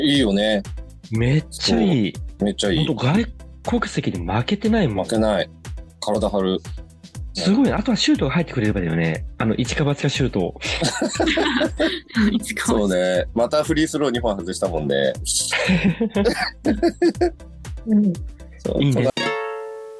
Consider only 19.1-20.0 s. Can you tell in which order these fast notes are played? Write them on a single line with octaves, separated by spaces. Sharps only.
A#5 C#5 F5 A4